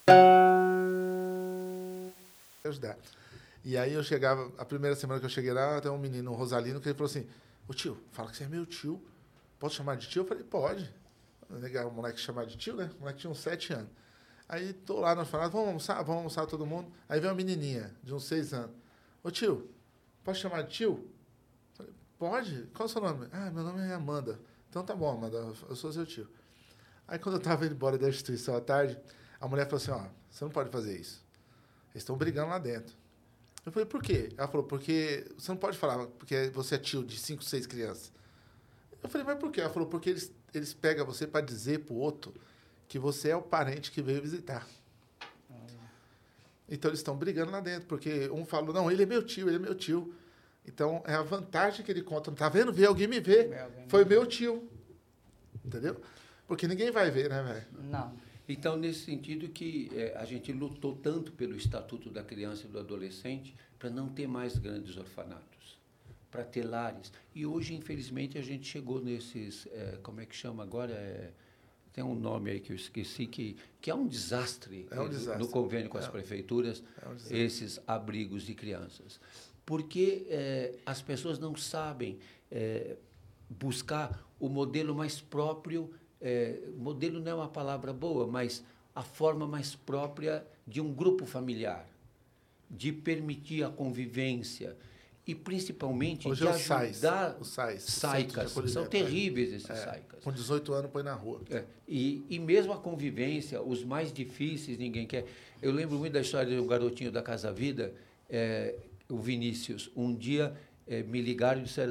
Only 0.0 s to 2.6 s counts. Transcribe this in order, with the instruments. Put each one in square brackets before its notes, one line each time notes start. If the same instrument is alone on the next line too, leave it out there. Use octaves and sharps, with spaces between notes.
[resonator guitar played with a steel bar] F#3 F#5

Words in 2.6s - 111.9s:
ajudar. E aí eu chegava, a primeira semana que eu cheguei lá, tem um menino, um Rosalino, que ele falou assim, ô tio, fala que você é meu tio. Posso chamar de tio? Eu falei, pode. Legal, o moleque chamar de tio, né? O moleque tinha uns sete anos. Aí tô lá no orfanato, vamos almoçar? Vamos almoçar todo mundo. Aí vem uma menininha, de uns seis anos. Ô tio, posso chamar de tio? Falei, Pode? Qual é o seu nome? Ah, meu nome é Amanda. Então tá bom, Amanda, eu sou seu tio. Aí quando eu tava indo embora da instituição à tarde, a mulher falou assim, ó, você não pode fazer isso. Eles estão brigando lá dentro. Eu falei, por quê? Ela falou, porque você não pode falar, porque você é tio de cinco, seis crianças. Eu falei, mas por quê? Ela falou, porque eles, eles pegam você para dizer pro outro que você é o parente que veio visitar. Então eles estão brigando lá dentro, porque um falou, não, ele é meu tio, ele é meu tio. Então é a vantagem que ele conta. Tá vendo? Vê alguém me ver. Vê Foi meu tio. Entendeu? Porque ninguém vai ver, né, velho? Não. Então, nesse sentido que eh, a gente lutou tanto pelo Estatuto da Criança e do Adolescente para não ter mais grandes orfanatos, para ter lares. E hoje, infelizmente, a gente chegou nesses, eh, como é que chama agora? Eh, tem um nome aí que eu esqueci, que, que é um desastre, É um eh, desastre. no convênio com É. as prefeituras, É um esses abrigos de crianças. Porque eh, as pessoas não sabem buscar o modelo mais próprio, modelo não é uma palavra boa, mas a forma mais própria de um grupo familiar. de permitir a convivência e principalmente Hoje de é sais, ajudar sais, os de saicas. São acolhimento, terríveis esses É, saicas. Com 18 anos põe na rua. É, e, e mesmo a convivência, os mais difíceis, ninguém quer. Eu lembro muito da história de um garotinho da Casa Vida, é, o Vinícius. Um dia é, me ligaram e disseram